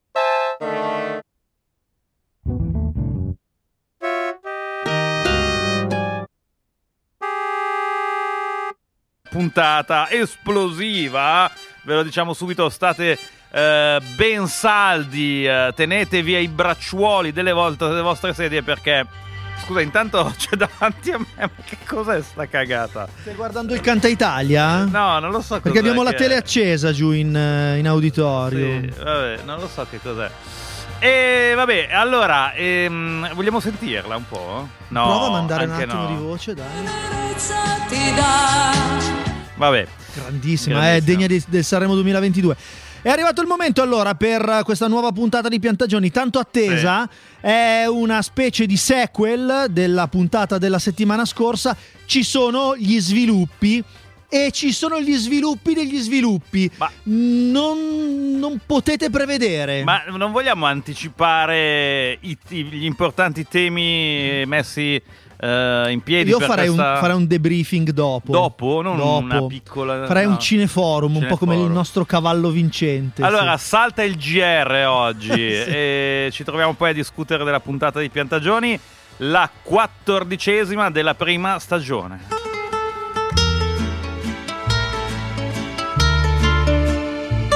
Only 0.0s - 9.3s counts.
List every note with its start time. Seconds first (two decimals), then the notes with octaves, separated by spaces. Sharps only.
0.15 C5 E5 G#5 A5
0.60 D3 D#3 A3
2.46 D1 F#2 B2 B3
2.60 D1 G#1 E2 E3
2.73 A1 D#2 A3
2.95 C2 A2 D3
3.14 E1 F#2
4.03 F4 F#4 C#5 E5
4.45 G4 D#5
4.86 D#3 A#4 D#5
5.25 G1 C#2 F#4 F5
5.60 G#2 F3 G3
5.91 D5 G#5
7.22 G4 G#4